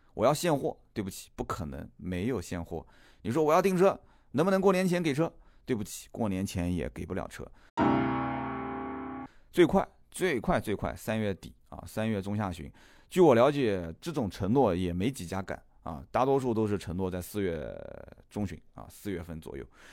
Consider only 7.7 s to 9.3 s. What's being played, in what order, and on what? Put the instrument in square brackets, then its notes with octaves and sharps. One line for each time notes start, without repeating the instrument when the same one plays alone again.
[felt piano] D2 G2 C3 E4 A#5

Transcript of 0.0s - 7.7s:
我要现货，对不起，不可能没有现货。你说我要订车，能不能过年前给车？对不起，过年前也给不了车。